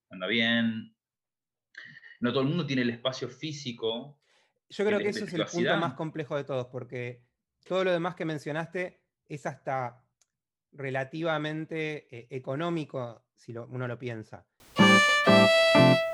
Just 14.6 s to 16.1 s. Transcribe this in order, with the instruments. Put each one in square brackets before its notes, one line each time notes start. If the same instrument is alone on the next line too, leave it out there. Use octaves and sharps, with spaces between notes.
[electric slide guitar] A2 G3 D4 G4 C5 [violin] D5
[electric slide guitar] A2 G3 D4 G4 C5 [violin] E5
[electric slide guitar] C3 F3 A3 D4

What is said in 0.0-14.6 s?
anda bien. No todo el mundo tiene el espacio físico. Yo creo que ese es el punto más complejo de todos, porque todo lo demás que mencionaste es hasta relativamente eh, económico, si uno lo piensa.